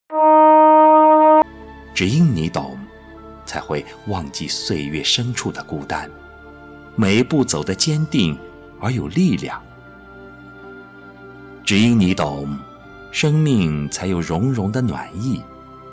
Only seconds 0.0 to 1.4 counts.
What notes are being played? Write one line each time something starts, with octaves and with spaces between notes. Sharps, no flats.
D#4